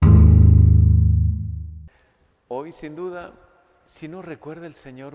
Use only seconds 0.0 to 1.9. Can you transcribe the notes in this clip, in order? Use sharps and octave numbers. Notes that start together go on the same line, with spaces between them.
D#2 G#2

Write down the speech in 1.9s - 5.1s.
hoy sin duda, si no recuerda el Señor